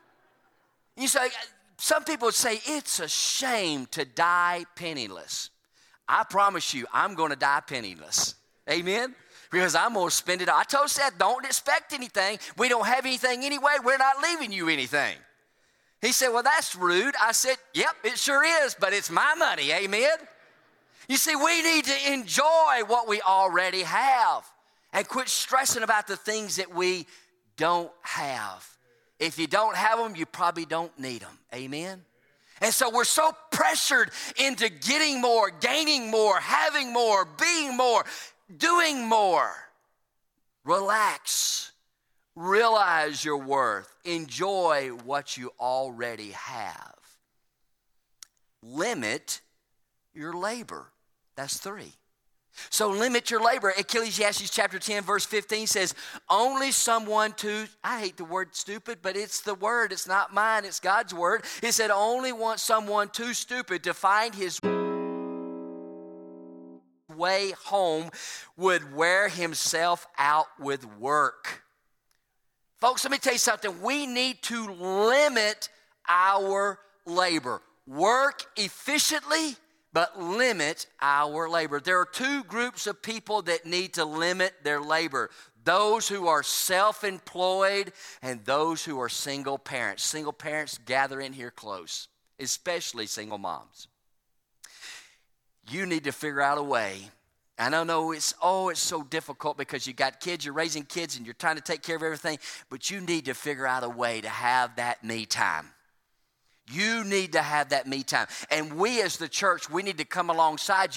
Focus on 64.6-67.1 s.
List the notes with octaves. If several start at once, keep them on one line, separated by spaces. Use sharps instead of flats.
F#3 C4 E4 G#4 D5 D#5